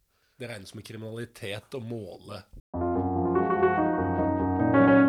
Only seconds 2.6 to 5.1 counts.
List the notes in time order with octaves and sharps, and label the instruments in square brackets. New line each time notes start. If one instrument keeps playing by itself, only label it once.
[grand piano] F2
F4
F#2
F3
F4
G#3 F#4
F#4
F3
F#4
F3 D#4
F#2
F#2 D#4
F#2
A#2 D#4
C#4
F#3
C#4